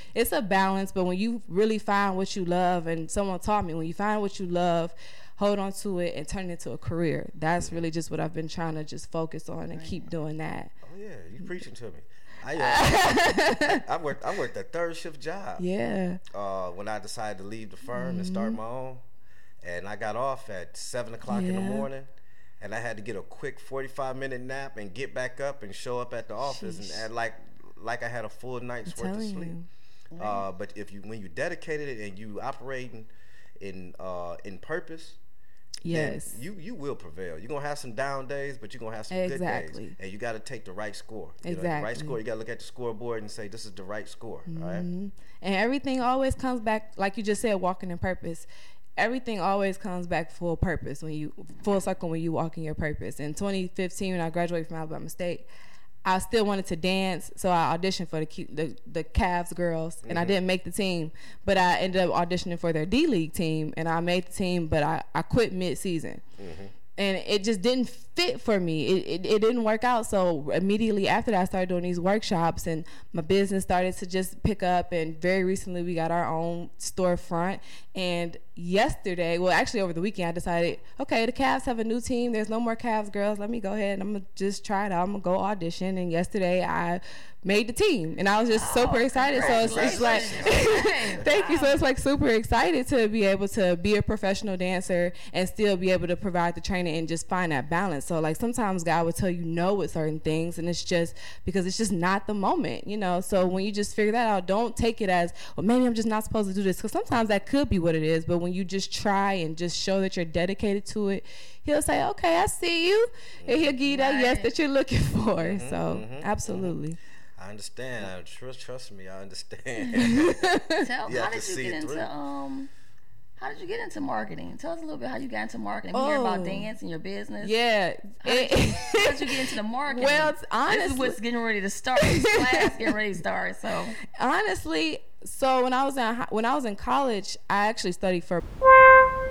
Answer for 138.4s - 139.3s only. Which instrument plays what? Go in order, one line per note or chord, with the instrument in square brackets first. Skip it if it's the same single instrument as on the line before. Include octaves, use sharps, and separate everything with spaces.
[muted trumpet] C5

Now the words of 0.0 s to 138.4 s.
it's a balance. But when you really find what you love, and someone taught me, when you find what you love, hold on to it and turn it into a career. That's really just what I've been trying to just focus on and keep doing that. Oh yeah, you preaching to me. I, uh, I worked I worked a third shift job. Yeah. Uh, when I decided to leave the firm mm-hmm. and start mm-hmm. my own, and I got off at seven o'clock yeah. in the morning and I had to get a quick 45 minute nap and get back up and show up at the office and, and, like like I had a full night's I'm worth of sleep. Uh, but if you when you dedicated it and you operating in uh, in purpose, yes, you you will prevail. You're gonna have some down days, but you're gonna have some exactly. good days, and you got to take the right score. You exactly, know, the right score. You got to look at the scoreboard and say this is the right score. Mm-hmm. Right, and everything always comes back, like you just said, walking in purpose everything always comes back full purpose when you full circle when you walk in your purpose. In 2015, when I graduated from Alabama State, I still wanted to dance, so I auditioned for the the, the Cavs girls, and mm-hmm. I didn't make the team. But I ended up auditioning for their D League team, and I made the team, but I, I quit mid season. Mm-hmm and it just didn't fit for me. It, it, it, didn't work out. So immediately after that, I started doing these workshops, and my business started to just pick up. And very recently, we got our own storefront. And yesterday, well, actually over the weekend, I decided, okay, the Cavs have a new team. There's no more Cavs girls. Let me go ahead and I'm gonna just try it out. I'm gonna go audition. And yesterday, I made the team, and I was just super excited. So it's, it's like, thank you. So it's like super excited to be able to be a professional dancer and still be able to provide the training and just find that balance. So like sometimes God will tell you no with certain things, and it's just because it's just not the moment, you know. So when you just figure that out, don't take it as well. Maybe I'm just not supposed to do this because sometimes that could be what it is. But when you just try and just show that you're dedicated to it, He'll say, "Okay, I see you," and He'll give you that yes that you're looking for. Mm-hmm, so mm-hmm, absolutely. Mm-hmm. I understand. I trust trust me. I understand. Tell how did you get into um how did you get into marketing? Tell us a little bit how you got into marketing. We oh, hear about oh. dance and your business. Yeah. How did, you, how did you get into the marketing? Well, honestly, this is what's getting ready to start. This class getting ready to start. So honestly, so when I was in when I was in college, I actually studied for